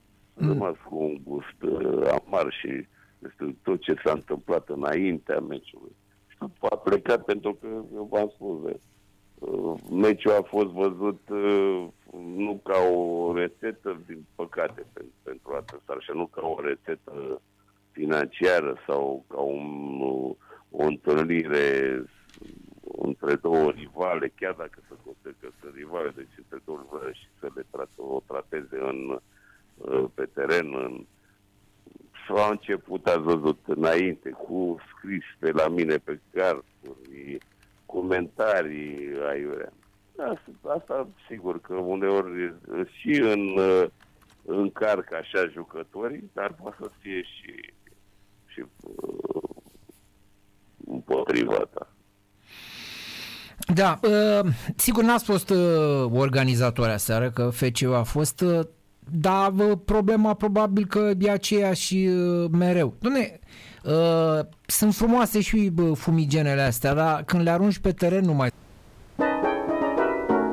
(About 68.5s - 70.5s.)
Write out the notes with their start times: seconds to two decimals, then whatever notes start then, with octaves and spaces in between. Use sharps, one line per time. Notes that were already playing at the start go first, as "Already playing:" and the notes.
69.19 C#4 D#4 A#4 B4 D#5 A5
69.42 E4 G#4 A4 C#5 G5
69.67 D4 E4 D#5
69.81 C#4 G#4 D5 D#5 A#5
69.97 E4 F#4 G4 A#4 B4 E5
70.29 A3 C#4 D#4 F#4 A4 A#4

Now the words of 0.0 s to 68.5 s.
Am mm. rămas cu un gust uh, amar și este tot ce s-a întâmplat înaintea meciului. Și a plecat pentru că, eu v-am spus, de, uh, meciul a fost văzut uh, nu ca o rețetă, din păcate, pentru, pentru atâta, și nu ca o rețetă financiară sau ca un, o întâlnire între două rivale, chiar dacă se consideră că sunt rivale, deci între două rivale și să le trate, o trateze în, pe teren, în, s-a început, ați văzut înainte, cu scris pe la mine pe carduri, comentarii aiurea. Asta, asta, sigur că uneori și în încarcă așa jucătorii, dar poate să fie și, și uh, împotriva ta. Da, uh, sigur n-ați fost uh, organizator aseară, că FCU a fost, uh, dar uh, problema probabil că e aceeași uh, mereu. Dom'le, uh, sunt frumoase și uh, fumigenele astea, dar când le arunci pe teren nu mai